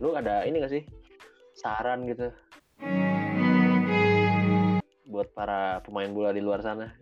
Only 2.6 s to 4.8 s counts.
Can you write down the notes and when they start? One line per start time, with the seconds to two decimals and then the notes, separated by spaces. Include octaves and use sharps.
2.80 G#2 D#3 F#3 C#4
3.34 B3
3.87 G#2 D#3 F#3 G#4
4.40 G#4